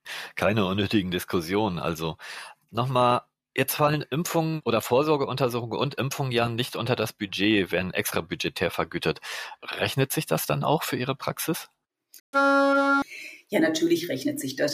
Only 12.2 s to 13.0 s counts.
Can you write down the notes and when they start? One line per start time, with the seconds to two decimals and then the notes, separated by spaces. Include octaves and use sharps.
12.35 C#4
12.76 C#4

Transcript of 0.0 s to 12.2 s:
Keine unnötigen Diskussionen. Also nochmal Jetzt fallen Impfungen oder Vorsorgeuntersuchungen und Impfungen ja nicht unter das Budget, werden extra budgetär vergütet. Rechnet sich das dann auch für Ihre Praxis?